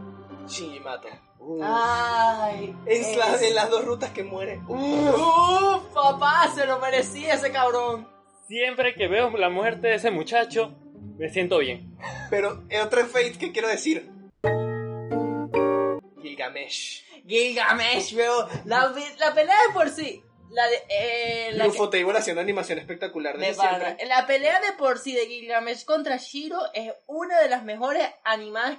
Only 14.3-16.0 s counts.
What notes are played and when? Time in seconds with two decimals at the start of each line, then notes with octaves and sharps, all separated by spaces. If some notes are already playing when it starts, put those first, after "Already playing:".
14.44 A#2 A4 D#5 G#5 A#6
15.11 A3 A#3 D4 F5
15.54 D4 G4 A#4 C#5 A#5 D7